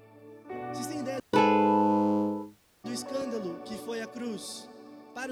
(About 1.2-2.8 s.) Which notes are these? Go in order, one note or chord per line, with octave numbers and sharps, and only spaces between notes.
G#2 G#4 A4 B4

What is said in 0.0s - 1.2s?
Vocês têm ideia